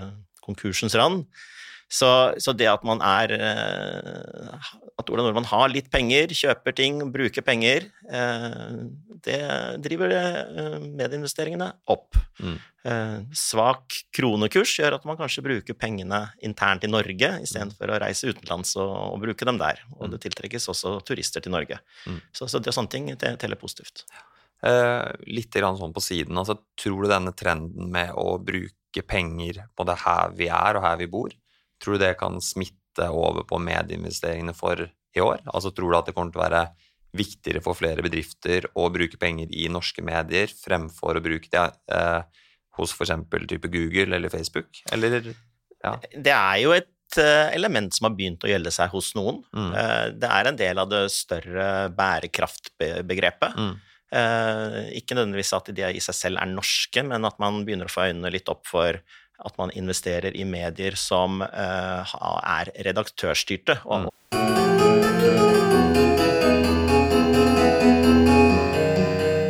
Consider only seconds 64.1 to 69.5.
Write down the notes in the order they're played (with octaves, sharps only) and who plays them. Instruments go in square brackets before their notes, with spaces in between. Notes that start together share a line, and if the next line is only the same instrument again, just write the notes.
[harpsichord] A2 F#4
F#4
F3 G4
A2 G#4
F3 A4
A#4
A2
G#4
F3
G4
E2 F#4
C#3 F4
E3 E4
E2 D#4
E2 D4
C#3 C#4
E2 C4
C#3 C4
C4
E3 B3
E2 B3
E2 C4
C#3 C#4
F#2
D#3
F#2
D#3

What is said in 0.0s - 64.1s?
konkursens rand. Så, så, det at man er eh, At Ola Nordmann har litt penger, kjøper ting, bruker penger, eh, det driver eh, medieinvesteringene opp. Mm. Svak kronekurs gjør at man kanskje bruker pengene internt i Norge istedenfor å reise utenlands og, og, bruke dem der. Og mm. det tiltrekkes også turister til Norge. Mm. Så, så det, sånne ting teller positivt. Eh, litt sånn på siden, altså, tror du denne trenden med å bruke penger på det her vi er og her vi bor, Tror du det kan smitte over på medieinvesteringene for i år? Altså Tror du at det kommer til å være viktigere for flere bedrifter å bruke penger i norske medier fremfor å bruke det eh, hos f.eks. type Google eller Facebook, eller ja. Det er jo et eh, element som har begynt å gjelde seg hos noen. Mm. Eh, det er en del av det større bærekraftbegrepet. Mm. Eh, ikke nødvendigvis at de i seg selv er norske, men at man begynner å få øynene litt opp for at man investerer i medier som uh, er redaktørstyrte og, mm.